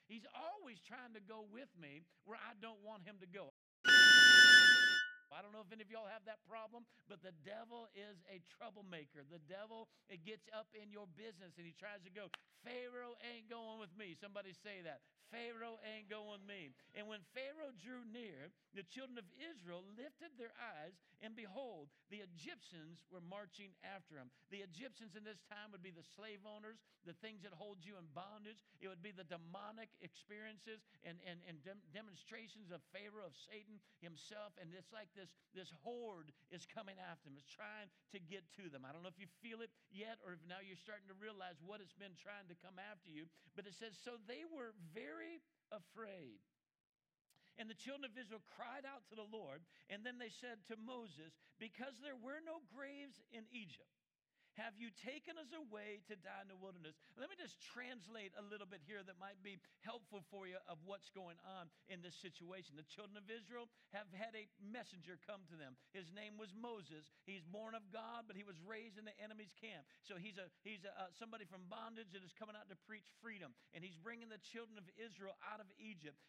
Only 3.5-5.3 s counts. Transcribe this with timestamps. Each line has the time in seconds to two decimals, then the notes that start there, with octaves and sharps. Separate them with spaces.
3.87 F#6 A6